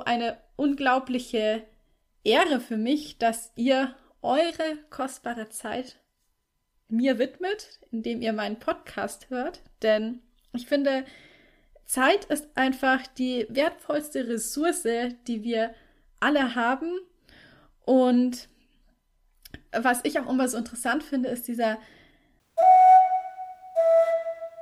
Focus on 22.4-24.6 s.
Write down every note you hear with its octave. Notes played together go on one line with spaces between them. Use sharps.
E5
F#5
E5